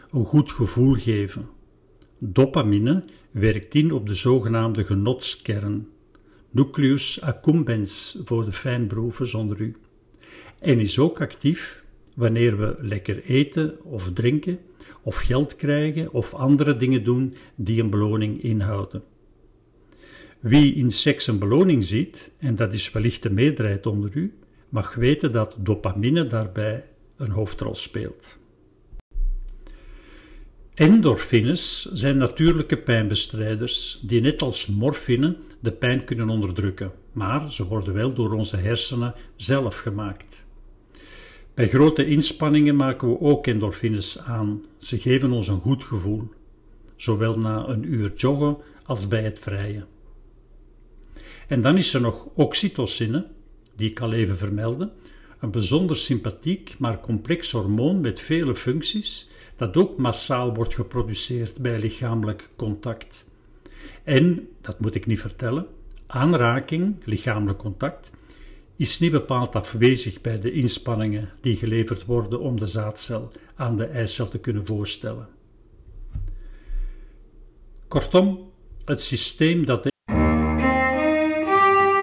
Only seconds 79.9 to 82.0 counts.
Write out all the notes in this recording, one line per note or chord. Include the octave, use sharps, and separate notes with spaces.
D#2
C4
D#4
G4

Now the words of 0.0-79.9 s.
een goed gevoel geven. Dopamine werkt in op de zogenaamde genotskern, nucleus accumbens voor de fijnproevers onder u, en is ook actief wanneer we lekker eten of drinken, of geld krijgen of andere dingen doen die een beloning inhouden. Wie in seks een beloning ziet, en dat is wellicht de meerderheid onder u, mag weten dat dopamine daarbij een hoofdrol speelt. Endorfines zijn natuurlijke pijnbestrijders die net als morfine de pijn kunnen onderdrukken, maar ze worden wel door onze hersenen zelf gemaakt. Bij grote inspanningen maken we ook endorfines aan. Ze geven ons een goed gevoel, zowel na een uur joggen als bij het vrije. En dan is er nog oxytocine, die ik al even vermeldde, een bijzonder sympathiek maar complex hormoon met vele functies, dat ook massaal wordt geproduceerd bij lichamelijk contact. En, dat moet ik niet vertellen, aanraking, lichamelijk contact, is niet bepaald afwezig bij de inspanningen die geleverd worden om de zaadcel aan de eicel te kunnen voorstellen. Kortom, het systeem dat de